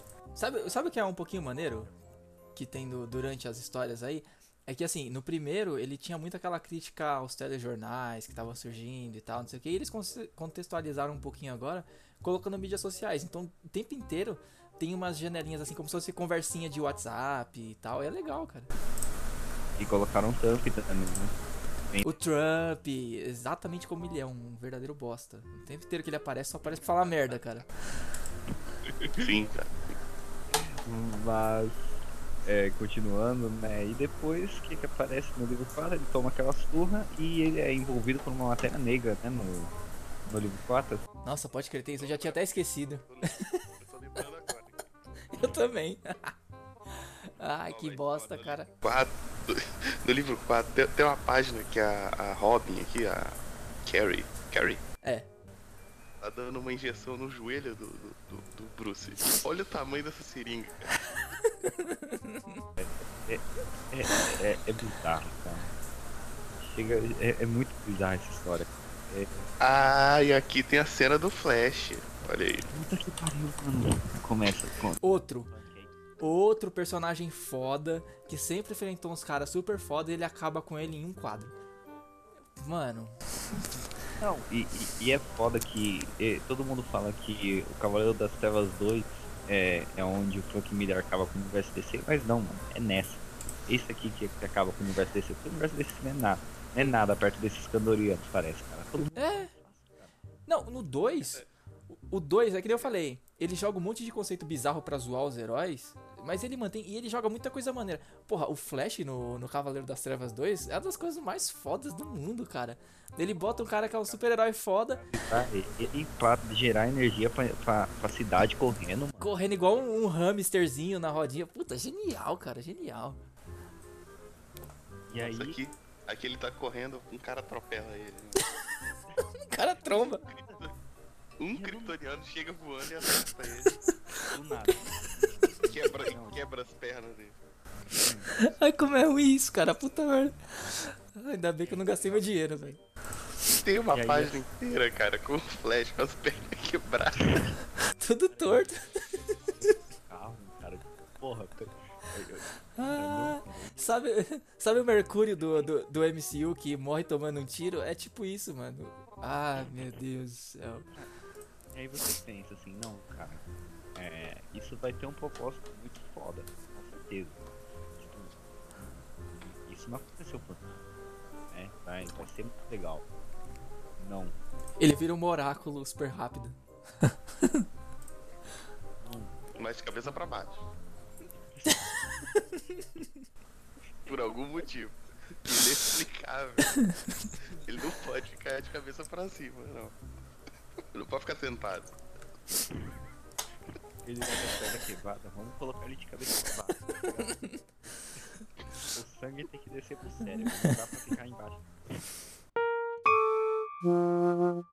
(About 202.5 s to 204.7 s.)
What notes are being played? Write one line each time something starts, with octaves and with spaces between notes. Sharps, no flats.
A#4
A4 C#6 D6 D#7
F3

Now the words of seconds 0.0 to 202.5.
Sabe, sabe o que é um pouquinho maneiro? Que tem do- durante as histórias aí? É que assim, no primeiro ele tinha muito aquela crítica aos telejornais que estavam surgindo e tal, não sei o que. E eles contextualizaram um pouquinho agora, colocando mídias sociais. Então, o tempo inteiro tem umas janelinhas assim, como se fosse conversinha de WhatsApp e tal. E é legal, cara. e colocaram um Trump também, né? O Trump, exatamente como ele é, um verdadeiro bosta. O tempo inteiro que ele aparece, só aparece pra falar merda, cara. Sim, cara. Mas, é, continuando, né? E depois, o que, que aparece no livro 4? Ele toma aquela surra e ele é envolvido por uma matéria negra, né? No, no livro 4. Nossa, pode crer, tem isso, eu já tinha até esquecido. Eu tô lembrando agora. Eu também. Ai, que bosta, cara. 4, no livro 4 tem, tem uma página que a, a Robin aqui, a Carrie, Carrie, É. tá dando uma injeção no joelho do, do, do- do Bruce. Olha o tamanho dessa seringa, cara. É, é, é bizarro, cara. Chega, é, é muito bizarra essa história. É, Ah, e aqui tem a cena do Flash. Olha aí. puta que pariu, mano. Começa com. Outro. Outro personagem foda que sempre enfrentou uns caras super foda e ele acaba com ele em um quadro. Mano, Não, e, e- e é foda que eh, todo mundo fala que o Cavaleiro das Trevas 2 é, é onde o Frank Miller acaba com o universo DC, mas não, mano, é nessa. Esse aqui que, que acaba com o universo DC, porque o universo DC não é nada. Não é nada perto desses candorianos, parece, cara. Todo mundo É. Não, no 2, o 2 é que nem eu falei, ele joga um monte de conceito bizarro pra zoar os heróis, mas ele mantém e ele joga muita coisa maneira. Porra, o Flash no, no Cavaleiro das Trevas 2 é uma das coisas mais fodas do mundo, cara. Ele bota um cara que é um super-herói foda, tá, e, e pra gerar energia pra, pra, pra cidade correndo, mano. correndo igual um, um hamsterzinho na rodinha. Puta, genial, cara, genial. E aí, aqui, aqui ele tá correndo, um cara atropela ele. O cara tromba. Um kryptoniano chega voando e acerta ele. do nada. Quebra, quebra as pernas dele. Ai, como é ruim isso, cara, puta merda. Ainda bem que eu não gastei meu dinheiro, velho. Tem uma aí, página inteira, cara, com o Flash com as pernas quebradas. Tudo torto. Calma. porra. eu- eu- Ah, sabe, sabe o Mercúrio do, do, do MCU que morre tomando um tiro? É tipo isso, mano. Ah, meu Deus do céu. E aí você pensa assim, não, cara, é, isso vai ter um propósito muito foda, com certeza. Tipo, isso não aconteceu por nada, né? Vai, vai ser muito legal. Não, Ele vira um oráculo super rápido. Mas de cabeça pra baixo. Por algum motivo. Inexplicável. Ele não pode ficar de cabeça pra cima, não. Não pode ficar sentado. ele vai ter perna quebrada, vamos colocar ele de cabeça pra baixo. tá o sangue tem que descer pro cérebro, não dá pra ficar embaixo.